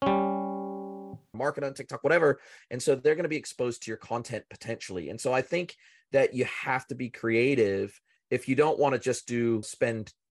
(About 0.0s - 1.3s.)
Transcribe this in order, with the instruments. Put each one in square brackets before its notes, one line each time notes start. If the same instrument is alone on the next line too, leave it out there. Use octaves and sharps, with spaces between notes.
[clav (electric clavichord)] G3 C#4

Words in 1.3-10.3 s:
market on TikTok, whatever. And so they're going to be exposed to your content potentially. And so I think that you have to be creative if you don't want to just do spend